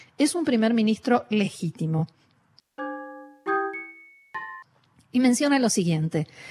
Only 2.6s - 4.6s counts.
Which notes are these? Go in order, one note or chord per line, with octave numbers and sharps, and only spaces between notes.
D4 C5 G#5 D6 G#6
E4 G4 G5 D#6 G6 G#6
C#7
A5 C6 A6 A#6